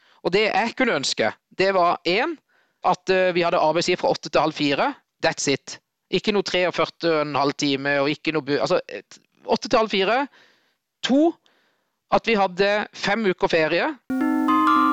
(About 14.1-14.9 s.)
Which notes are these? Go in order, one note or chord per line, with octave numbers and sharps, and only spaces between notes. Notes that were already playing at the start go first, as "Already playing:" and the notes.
Already playing: C4
D#4
D#4 C6 D#6
D6 F6
C4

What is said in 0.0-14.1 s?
Og det jeg kunne ønske, det var én, at uh, vi hadde arbeidstid fra åtte til halv fire. That's it. Ikke noe 43,5 time og ikke noe Altså, åtte til halv fire To, at vi hadde fem uker ferie,